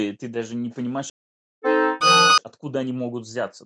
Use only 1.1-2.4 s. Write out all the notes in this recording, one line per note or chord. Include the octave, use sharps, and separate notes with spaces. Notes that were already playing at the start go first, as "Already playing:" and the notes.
C4 D#4 A4
D#3 F3 D#6 F#6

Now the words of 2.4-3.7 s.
откуда они могут взяться.